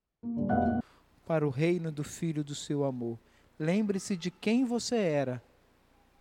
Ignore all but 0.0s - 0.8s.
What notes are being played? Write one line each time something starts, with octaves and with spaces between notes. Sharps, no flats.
A#3
D#1 D3
F1 B2 D#5 F5 F#5 F#6
A#2